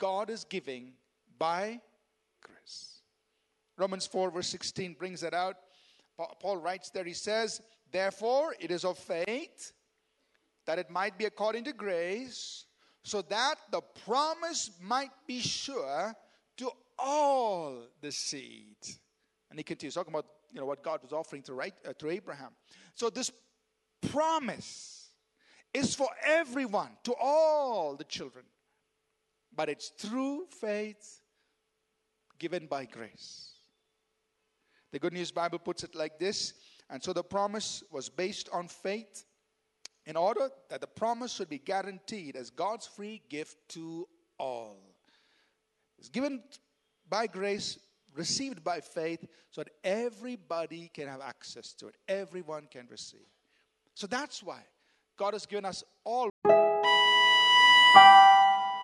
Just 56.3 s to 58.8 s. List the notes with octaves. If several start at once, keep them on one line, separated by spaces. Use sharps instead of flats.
G#4 E5
B5
G5 D6 F6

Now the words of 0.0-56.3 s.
God is giving by grace. Romans 4, verse 16 brings that out. Paul writes there, he says, Therefore, it is of faith that it might be according to grace so that the promise might be sure to all the seed. And he continues talking about you know what God was offering to, right, uh, to Abraham. So this promise is for everyone, to all the children, but it's through faith given by grace. The Good News Bible puts it like this, and so the promise was based on faith in order that the promise should be guaranteed as God's free gift to all. It's given by grace, received by faith, so that everybody can have access to it. Everyone can receive. So that's why God has given us all